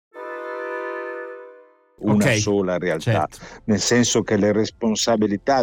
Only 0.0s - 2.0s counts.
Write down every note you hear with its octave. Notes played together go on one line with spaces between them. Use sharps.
D#4 F4 G4 A4 B4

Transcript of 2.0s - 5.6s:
una Ok, sola realtà, certo. nel senso che le responsabilità